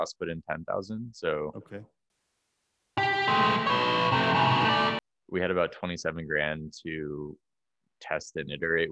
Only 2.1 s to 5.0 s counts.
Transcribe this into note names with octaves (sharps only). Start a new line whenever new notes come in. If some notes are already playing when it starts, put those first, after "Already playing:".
G4
G#3 A3
B4 C#5
C3 A3
G#2 B2
A3 D5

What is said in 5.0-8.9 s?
we had about twenty-seven grand to test and iterate.